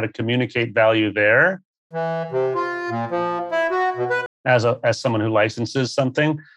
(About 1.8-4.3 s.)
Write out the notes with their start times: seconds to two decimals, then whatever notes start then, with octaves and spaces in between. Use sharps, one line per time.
1.93 E3
2.32 C3
2.55 F4
2.90 A#2
3.11 F3
3.51 E4
3.71 F#4
3.96 B2
4.10 B4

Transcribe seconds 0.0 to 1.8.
to communicate value there